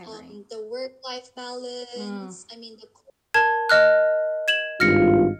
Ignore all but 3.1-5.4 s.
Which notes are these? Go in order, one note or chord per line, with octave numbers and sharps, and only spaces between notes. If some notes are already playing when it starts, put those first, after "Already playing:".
A#4 A5 G#6
D#5 F6 F#6
G#6 E7 F#7
G#1 G2 F4 F6 A#6 C#7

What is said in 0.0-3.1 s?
I. Um, the work-life balance. I mean, the